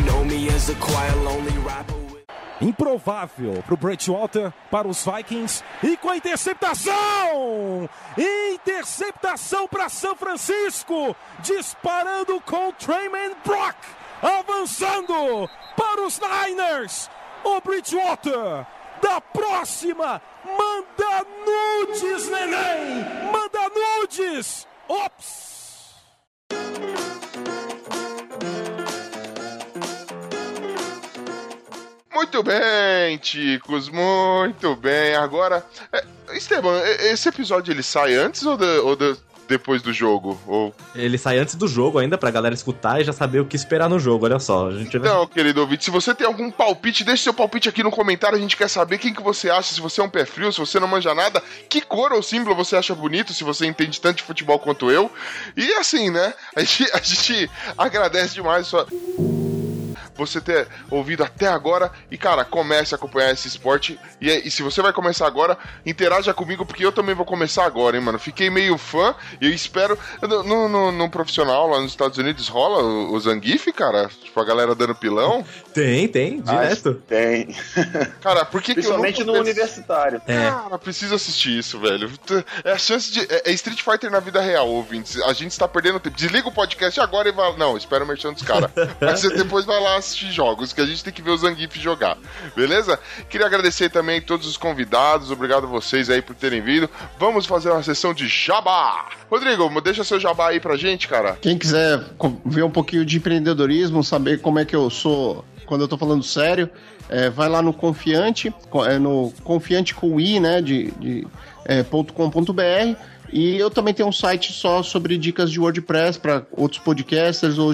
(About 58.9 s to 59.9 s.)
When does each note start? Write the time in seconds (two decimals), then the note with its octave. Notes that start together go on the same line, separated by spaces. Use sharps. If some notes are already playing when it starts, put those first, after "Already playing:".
58.91 F4
59.04 F#4
59.18 G#1 G#2 F3 A#3 G4
59.39 G4
59.61 G#4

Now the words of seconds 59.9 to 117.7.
você ter ouvido até agora. E, cara, comece a acompanhar esse esporte. E, e se você vai começar agora, interaja comigo, porque eu também vou começar agora, hein, mano. Fiquei meio fã e eu espero. No, no, no profissional lá nos Estados Unidos rola o, o Zangief, cara? Tipo, a galera dando pilão. Tem, tem, direto. Tem. Cara, por que, que eu Principalmente nunca no universitário. É. Cara, preciso assistir isso, velho. É a chance de. É é Street Fighter na vida real, ouvintes. A gente está perdendo tempo. Desliga o podcast agora e vai. Não, espera o merchan dos caras. Mas você depois vai lá assistir jogos, que a gente tem que ver o Zangief jogar. Beleza? Queria agradecer também todos os convidados. Obrigado a vocês aí por terem vindo. Vamos fazer uma sessão de jabá. Rodrigo, deixa seu jabá aí pra gente, cara. Quem quiser ver um pouquinho de empreendedorismo, saber como é que eu sou quando eu tô falando sério, é, vai lá no Confiante, co- é, no Confiante com i, né, de, de, é, .com.br. E eu também tenho um site só sobre dicas de WordPress para outros podcasters ou